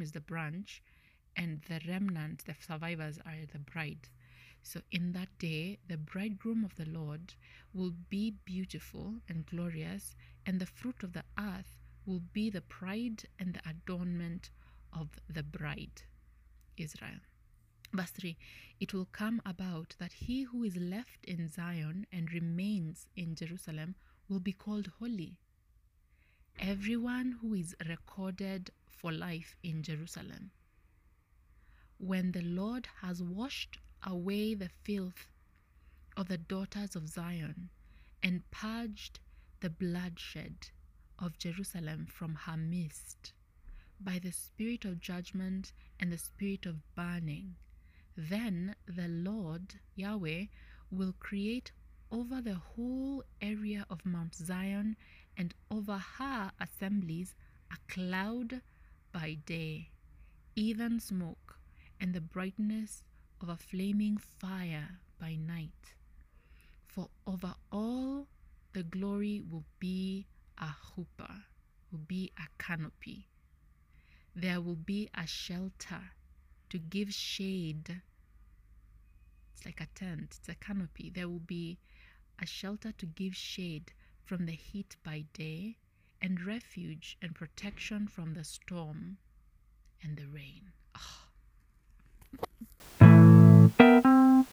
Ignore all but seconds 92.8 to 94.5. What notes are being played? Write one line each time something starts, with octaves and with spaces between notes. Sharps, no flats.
A2 E3 A3
B3 A#4 E5 G5
C4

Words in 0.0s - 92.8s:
is the branch, and the remnant, the survivors, are the bride. So in that day, the bridegroom of the Lord will be beautiful and glorious, and the fruit of the earth will be the pride and the adornment of the bride, Israel. Verse 3 It will come about that he who is left in Zion and remains in Jerusalem will be called holy. Everyone who is recorded for life in Jerusalem. When the Lord has washed away the filth of the daughters of Zion and purged the bloodshed of Jerusalem from her midst by the spirit of judgment and the spirit of burning, then the Lord Yahweh will create over the whole area of Mount Zion and over her assemblies a cloud by day, even smoke, and the brightness of a flaming fire by night. For over all the glory will be a chuppah, will be a canopy. There will be a shelter to give shade. It's like a tent, it's a canopy. There will be a shelter to give shade from the heat by day, and refuge and protection from the storm and the rain. Oh.